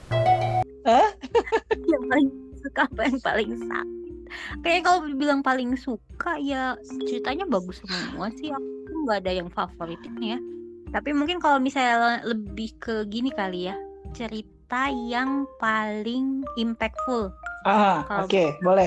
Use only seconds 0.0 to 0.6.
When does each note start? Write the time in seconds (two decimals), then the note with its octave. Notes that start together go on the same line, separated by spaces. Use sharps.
0.11 A#2 E5
0.26 F#5
0.41 G5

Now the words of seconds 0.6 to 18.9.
Hah? yang paling suka apa yang paling sakit Kayaknya kalau dibilang paling suka ya ceritanya bagus semua sih aku nggak ada yang favoritnya ya. Tapi mungkin kalau misalnya lebih ke gini kali ya cerita yang paling impactful. Ah, oke, boleh.